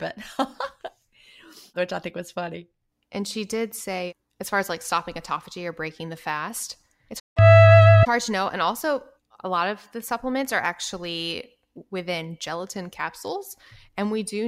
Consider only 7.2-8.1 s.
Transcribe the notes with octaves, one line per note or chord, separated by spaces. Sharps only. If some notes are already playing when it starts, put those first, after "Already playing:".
G#2 E5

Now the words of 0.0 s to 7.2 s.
but which I think was funny. And she did say as far as like stopping autophagy or breaking the fast, it's